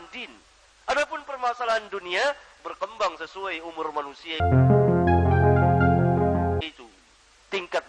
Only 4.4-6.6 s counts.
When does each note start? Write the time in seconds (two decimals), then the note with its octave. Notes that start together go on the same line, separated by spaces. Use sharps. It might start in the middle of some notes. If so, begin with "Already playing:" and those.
Already playing: F2 F5
4.52 C3
4.70 G#3
4.88 F3
5.06 F2 G#5
5.25 C3
5.31 G5
5.43 G#3
5.56 F5
5.62 F3
5.81 F2 F5
5.99 C3
6.17 G#3
6.35 F3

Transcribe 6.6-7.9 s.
itu. Tingkat